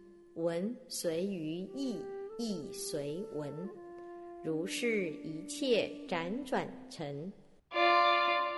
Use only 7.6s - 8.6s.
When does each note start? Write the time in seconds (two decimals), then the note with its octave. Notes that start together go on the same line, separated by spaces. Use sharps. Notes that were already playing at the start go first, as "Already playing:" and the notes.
7.73 F4 D5